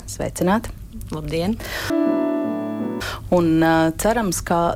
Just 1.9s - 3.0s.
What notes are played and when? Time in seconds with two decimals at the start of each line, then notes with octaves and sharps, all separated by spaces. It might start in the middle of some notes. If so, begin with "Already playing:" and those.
Already playing: D4 E4
2.05 F#3 B3
2.43 A2
2.80 F#3 B3